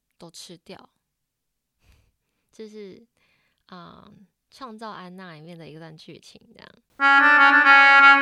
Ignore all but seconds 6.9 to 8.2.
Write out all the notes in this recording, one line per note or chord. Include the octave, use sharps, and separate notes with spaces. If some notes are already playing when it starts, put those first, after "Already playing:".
C#4
D4
C#4
D4
C#4
C#4